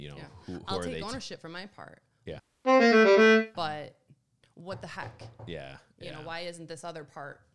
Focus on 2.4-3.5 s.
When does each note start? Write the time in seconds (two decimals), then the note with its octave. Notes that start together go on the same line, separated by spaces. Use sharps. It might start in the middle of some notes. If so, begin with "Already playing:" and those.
2.67 C4
2.80 A#3
2.92 A3
3.04 G3
3.17 A3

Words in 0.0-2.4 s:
You know, Yeah. who, who I'll are take ownership for my part. Yeah.